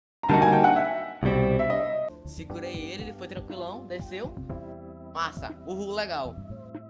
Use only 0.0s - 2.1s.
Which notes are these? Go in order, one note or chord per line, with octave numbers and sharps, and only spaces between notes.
A#5
D3 G3 A#3 D#4 F#4 A5
G#5
G5
F#5
E5
C2 B2 G3 C4
E5
D#5